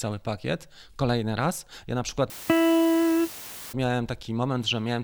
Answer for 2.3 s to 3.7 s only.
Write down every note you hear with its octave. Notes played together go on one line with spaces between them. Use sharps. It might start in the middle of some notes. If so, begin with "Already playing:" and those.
E4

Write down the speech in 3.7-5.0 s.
miałem taki moment, że miałem